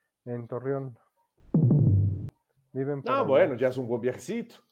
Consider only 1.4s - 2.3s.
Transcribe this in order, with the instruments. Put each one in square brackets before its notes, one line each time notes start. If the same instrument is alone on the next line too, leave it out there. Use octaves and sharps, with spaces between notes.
[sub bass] D#3
A#2
D3
A2
G2